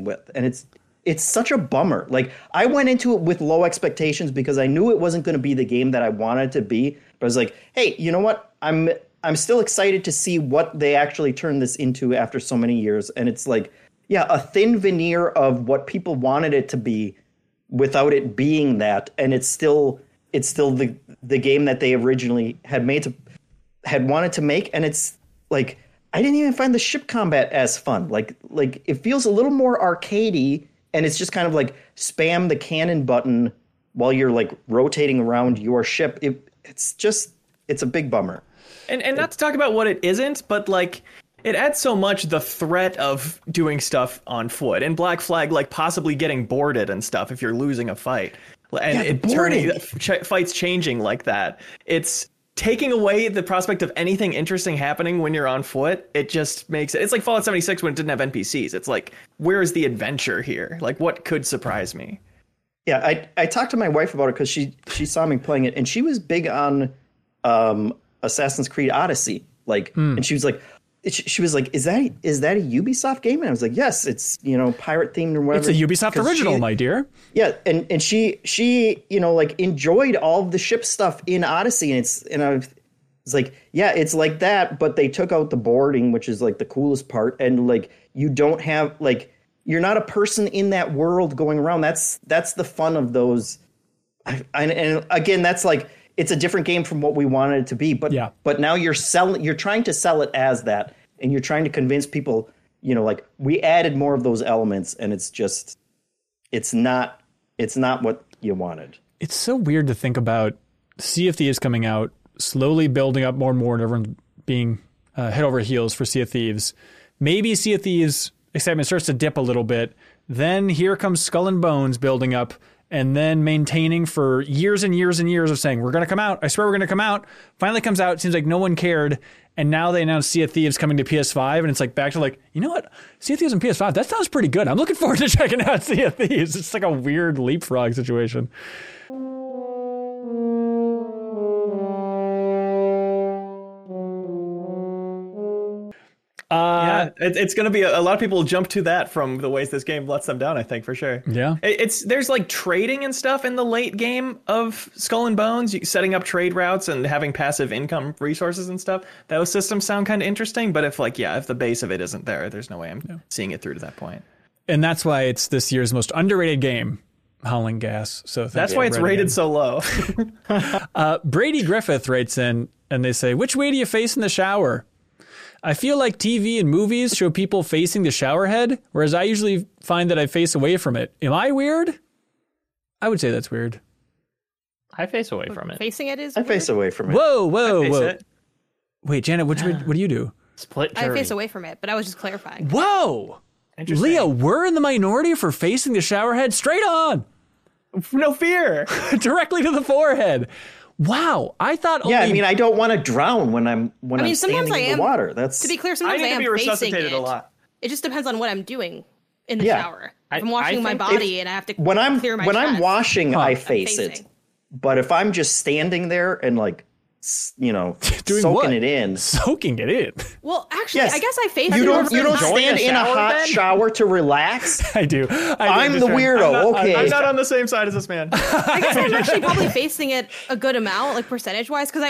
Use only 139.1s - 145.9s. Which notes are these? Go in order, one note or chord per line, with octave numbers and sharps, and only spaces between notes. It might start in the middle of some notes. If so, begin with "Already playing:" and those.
Already playing: C4
B3
A#3
A3
G#3
G3
F#3
F3
F#3
G#3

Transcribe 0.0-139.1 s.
with. And it's it's such a bummer. Like I went into it with low expectations because I knew it wasn't going to be the game that I wanted it to be. But I was like, "Hey, you know what? I'm I'm still excited to see what they actually turn this into after so many years." And it's like, yeah, a thin veneer of what people wanted it to be without it being that and it's still it's still the the game that they originally had made to had wanted to make and it's like I didn't even find the ship combat as fun. Like like it feels a little more arcadey and it's just kind of like spam the cannon button while you're like rotating around your ship. It, it's just it's a big bummer. And and not to talk about what it isn't, but like it adds so much the threat of doing stuff on foot and Black Flag like possibly getting boarded and stuff if you're losing a fight. And Yeah, it turning fights changing like that. It's taking away the prospect of anything interesting happening when you're on foot. It just makes it it's like Fallout 76 when it didn't have NPCs. It's like where's the adventure here? Like what could surprise me? Yeah, I I talked to my wife about it because she she saw me playing it and she was big on um, Assassin's Creed Odyssey. Like, and she was like, she, was like, "Is that is that a Ubisoft game?" And I was like, "Yes, it's you know pirate themed or whatever." It's a Ubisoft original, she- my dear. Yeah, and and she she you know like enjoyed all the ship stuff in Odyssey, and it's and I was like, yeah, it's like that, but they took out the boarding, which is like the coolest part, and like you don't have like you're not a person in that world going around. That's that's the fun of those. I, and, and again, that's like it's a different game from what we wanted it to be, but Yeah. but now you're selling, you're trying to sell it as that, and you're trying to convince people, you know, like we added more of those elements, and it's just it's not it's not what you wanted. It's so weird to think about Sea of Thieves coming out, slowly building up more and more, and everyone being uh, head over heels for Sea of Thieves. Maybe Sea of Thieves excitement starts to dip a little bit. Then here comes Skull and Bones building up, and then maintaining for years and years and years of saying, We're going to come out. I swear we're going to come out. Finally comes out. Seems like no one cared. And now they announce Sea of Thieves coming to PS5. And it's like back to like, you know what? Sea of Thieves on PS5, that sounds pretty good. I'm looking forward to checking out Sea of Thieves. It's like a weird leapfrog situation.